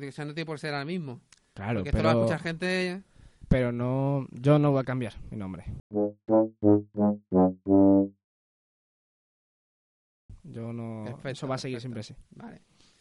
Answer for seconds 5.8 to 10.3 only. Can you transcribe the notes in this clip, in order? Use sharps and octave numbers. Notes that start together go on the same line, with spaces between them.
G#2
A2
G#2
G#2
F#2
G2